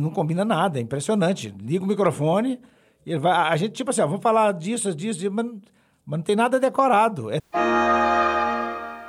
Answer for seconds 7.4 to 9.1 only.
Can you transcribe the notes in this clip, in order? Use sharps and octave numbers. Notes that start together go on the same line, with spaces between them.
D#2 A#3 D#4 F4 D#5 G#5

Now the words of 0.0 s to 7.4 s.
não combina nada, é impressionante. Liga o microfone e vai, a gente, tipo assim, ó, vamos falar disso, disso, disso mas, mas não tem nada decorado. É